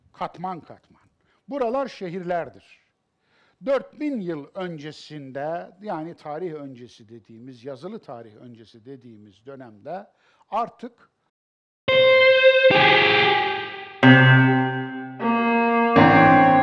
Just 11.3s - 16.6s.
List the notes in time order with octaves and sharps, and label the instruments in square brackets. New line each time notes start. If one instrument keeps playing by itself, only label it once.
[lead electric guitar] C5
G4 G#4
[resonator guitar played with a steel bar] C3
[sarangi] A#3
[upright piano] A1 D4 C7 [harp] C4 [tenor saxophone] C#5